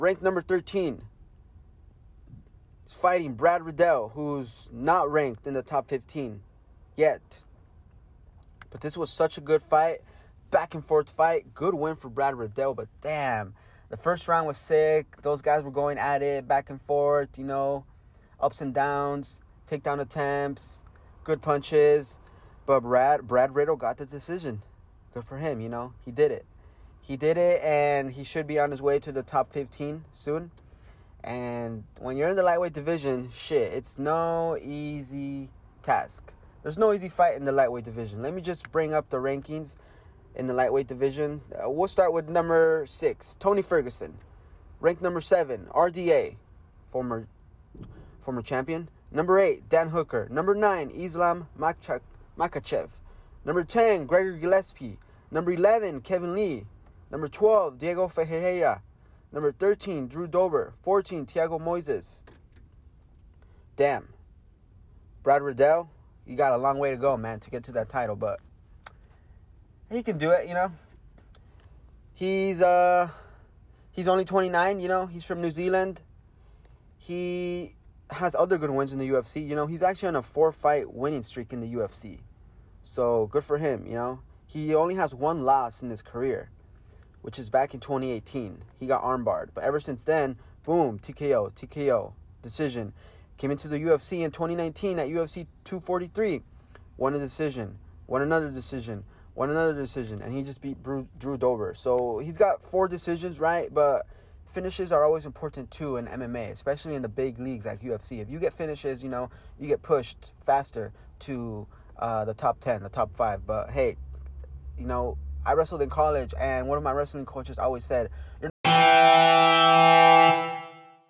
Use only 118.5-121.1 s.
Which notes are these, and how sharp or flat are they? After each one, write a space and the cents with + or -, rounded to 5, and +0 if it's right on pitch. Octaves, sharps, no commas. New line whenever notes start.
E3 +0 G5 +0